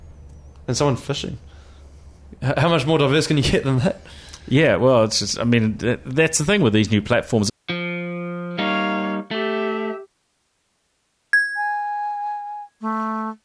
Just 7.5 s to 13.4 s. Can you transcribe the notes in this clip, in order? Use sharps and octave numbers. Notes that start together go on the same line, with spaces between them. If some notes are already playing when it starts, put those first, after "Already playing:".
F3
G3 A#3 D#4 C#5 F5
A3 G4 E5
G#6
G#5
A3